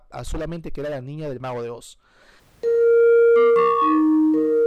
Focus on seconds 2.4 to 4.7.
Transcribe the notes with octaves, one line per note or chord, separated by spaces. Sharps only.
A#4
D6
C#6
D#4
A#4